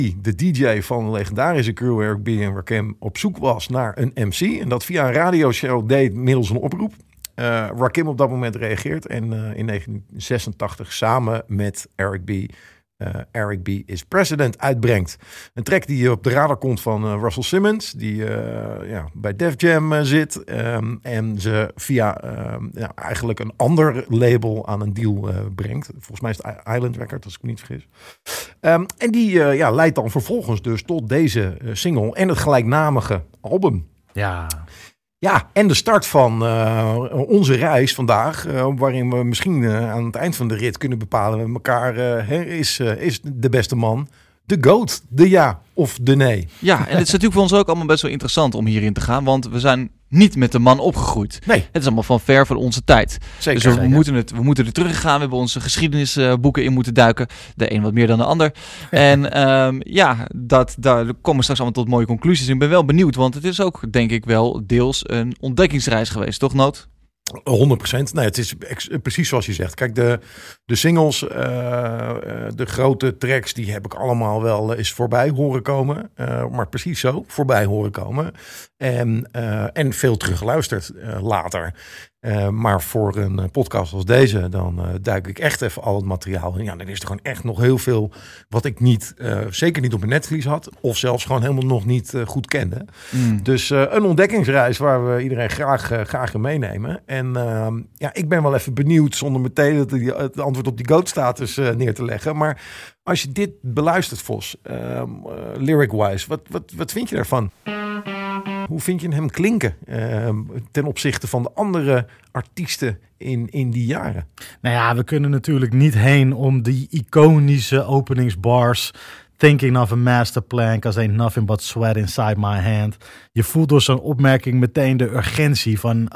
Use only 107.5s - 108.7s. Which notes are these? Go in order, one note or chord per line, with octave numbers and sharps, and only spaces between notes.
G#3
G3
G3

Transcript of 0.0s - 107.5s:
de DJ van de legendarische crew Eric B. en Rakim, op zoek was naar een MC. En dat via een radioshow deed middels een oproep. Eh Rakim op dat moment reageert en eh, in 1986 samen met Eric B. eh, Eric B. is President uitbrengt. Een track die op de radar komt van Russell Simmons, die ja, bij Def Jam zit. ehm, en ze via ehm, ja, eigenlijk een ander label aan een deal brengt. Volgens mij is het Island Record, als ik me niet vergis. Ehm, en die ja, leidt dan vervolgens dus tot deze single en het gelijknamige album. Ja. Ja, en de start van eh, onze reis vandaag, eh, waarin we misschien eh, aan het eind van de rit kunnen bepalen met elkaar, is, is de beste man de GOAT, de ja of de nee? Ja, en het is natuurlijk voor ons ook allemaal best wel interessant om hierin te gaan. Want we zijn niet met de man opgegroeid. Nee, Het is allemaal van ver van onze tijd. zeker. dus we, zeker. moeten het, we moeten er teruggaan. We hebben onze geschiedenisboeken in moeten duiken. De een wat meer dan de ander. en ehm, ja, dat, daar komen we straks allemaal tot mooie conclusies. Ik ben wel benieuwd, want het is ook denk ik wel deels een ontdekkingsreis geweest, toch Noot? 100%. Nee, het is precies zoals je zegt. Kijk, de, de singles, eh, eh, de grote tracks, die heb ik allemaal wel eens voorbij horen komen. Eh, maar precies zo, voorbij horen komen. En, eh, en veel teruggeluisterd eh, later. Eh, maar voor een eh, podcast als deze, dan eh, duik ik echt even al het materiaal in. Ja, dan is er gewoon echt nog heel veel wat ik niet, zeker niet op mijn netvlies had. Of zelfs gewoon helemaal nog niet goed kende. Mm. Dus een ontdekkingsreis waar we iedereen graag, graag in meenemen. En ehm, ja, ik ben wel even benieuwd, zonder meteen het, het antwoord op die goat-status neer te leggen. Maar als je dit beluistert, Vos, ehm, eh, lyric-wise, wat, wat, wat vind je daarvan?